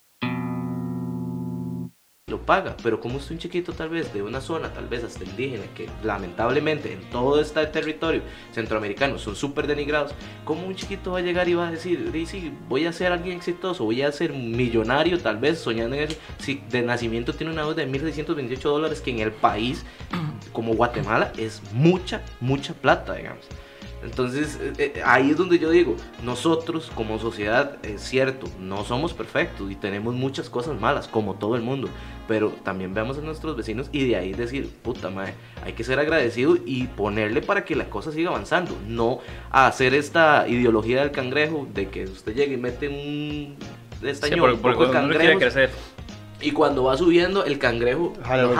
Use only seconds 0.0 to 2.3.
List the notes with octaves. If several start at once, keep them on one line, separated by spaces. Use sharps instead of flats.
F2 B2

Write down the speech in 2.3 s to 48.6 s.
lo paga, pero como usted un chiquito tal vez de una zona, tal vez hasta indígena, que lamentablemente en todo este territorio centroamericano son súper denigrados, ¿cómo un chiquito va a llegar y va a decir, "Di, sí, voy a ser alguien exitoso, voy a ser millonario tal vez, soñando en eso, si de nacimiento tiene una deuda de 1.628 dólares, que en el país como Guatemala es mucha, mucha plata, digamos. Entonces, eh, eh, ahí es donde yo digo, nosotros como sociedad, es cierto, no somos perfectos y tenemos muchas cosas malas, como todo el mundo, pero también veamos a nuestros vecinos y de ahí decir, puta madre, hay que ser agradecido y ponerle para que la cosa siga avanzando, no hacer esta ideología del cangrejo, de que usted llegue y mete un Sí, estañón, porque, un poco de uno quiere cangrejos, crecer. Y cuando va subiendo, el cangrejo Jala, lo pues.